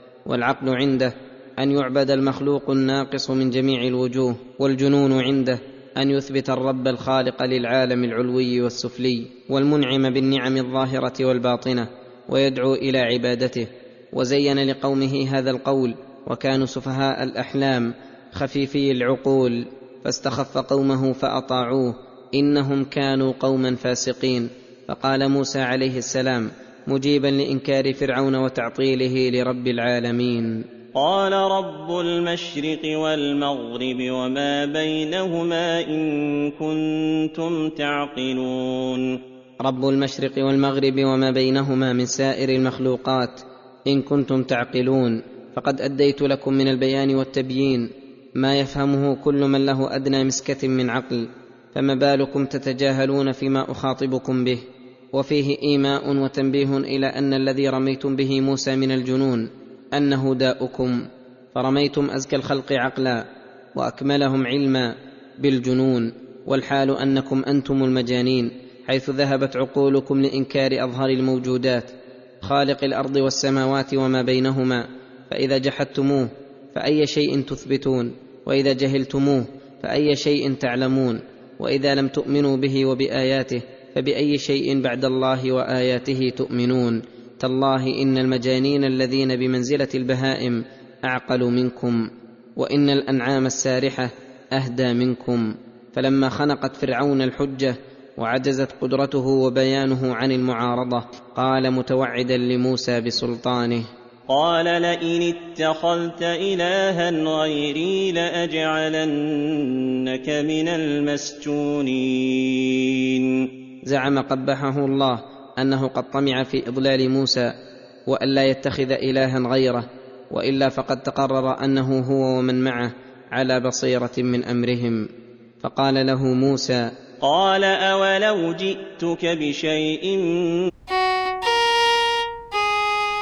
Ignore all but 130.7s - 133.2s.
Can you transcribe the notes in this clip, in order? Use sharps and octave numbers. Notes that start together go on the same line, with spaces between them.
F#4
A#4
G#4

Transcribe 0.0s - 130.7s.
والعقل عنده أن يعبد المخلوق الناقص من جميع الوجوه والجنون عنده أن يثبت الرب الخالق للعالم العلوي والسفلي والمنعم بالنعم الظاهرة والباطنة ويدعو إلى عبادته وزين لقومه هذا القول وكانوا سفهاء الأحلام خفيفي العقول. فاستخف قومه فأطاعوه إنهم كانوا قوما فاسقين. فقال موسى عليه السلام مجيبا لإنكار فرعون وتعطيله لرب العالمين. قال رب المشرق والمغرب وما بينهما إن كنتم تعقلون. رب المشرق والمغرب وما بينهما من سائر المخلوقات إن كنتم تعقلون. فقد أديت لكم من البيان والتبيين ما يفهمه كل من له أدنى مسكة من عقل فما بالكم تتجاهلون فيما أخاطبكم به وفيه إيماء وتنبيه إلى أن الذي رميتم به موسى من الجنون أنه داؤكم فرميتم أزكى الخلق عقلا وأكملهم علما بالجنون والحال أنكم أنتم المجانين حيث ذهبت عقولكم لإنكار اظهر الموجودات خالق الأرض والسماوات وما بينهما فإذا جحدتموه فأي شيء تثبتون وإذا جهلتموه فأي شيء تعلمون وإذا لم تؤمنوا به وبآياته فبأي شيء بعد الله وآياته تؤمنون. تالله إن المجانين الذين بمنزلة البهائم أعقل منكم وإن الأنعام السارحة أهدى منكم. فلما خنقت فرعون الحجة وعجزت قدرته وبيانه عن المعارضة قال متوعدا لموسى بسلطانه قال لئن اتخذت إلها غيري لأجعلنك من المسجونين. زعم قبحه الله أنه قد طمع في إضلال موسى وأن لا يتخذ إلها غيره وإلا فقد تقرر أنه هو ومن معه على بصيرة من أمرهم. فقال له موسى قال أولو جئتك بشيء